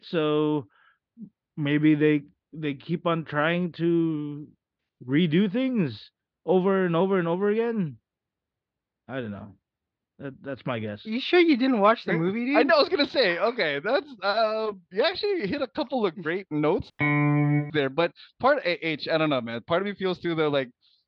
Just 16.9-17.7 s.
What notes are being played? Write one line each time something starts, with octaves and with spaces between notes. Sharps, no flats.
D3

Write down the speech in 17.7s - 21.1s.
there. But part of H, I don't know, man. Part of me feels too though, like i-